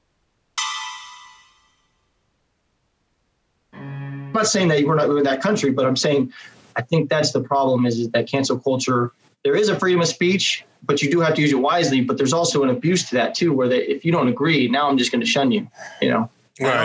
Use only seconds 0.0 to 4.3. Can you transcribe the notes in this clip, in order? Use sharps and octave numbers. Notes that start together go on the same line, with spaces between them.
A5 B5 C6 D6 D#6 B6
C#3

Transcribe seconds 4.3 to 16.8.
not saying that we're not in that country, but I'm saying I think that's the problem is, is that cancel culture. There is a freedom of speech, but you do have to use it wisely. But there's also an abuse to that too, where they, if you don't agree, now I'm just going to shun you. You know. Right. I